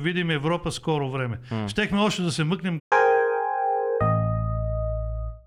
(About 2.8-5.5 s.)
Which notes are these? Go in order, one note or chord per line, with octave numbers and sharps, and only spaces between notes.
G#4 A#4 C5 G5 G#5
A1 D#5